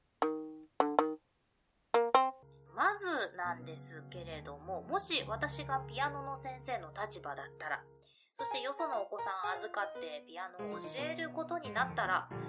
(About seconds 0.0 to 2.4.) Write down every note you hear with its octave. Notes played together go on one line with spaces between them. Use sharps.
D#3
D3
D#3
A#3
C4